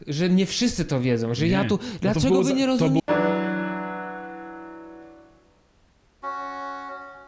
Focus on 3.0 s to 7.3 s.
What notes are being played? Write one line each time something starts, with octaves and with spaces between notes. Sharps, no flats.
E3 F#3 D4
C#4 F#4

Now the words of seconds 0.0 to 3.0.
że nie wszyscy to wiedzą, że Nie. ja tu... No Dlaczego było wy nie rozumiecie? To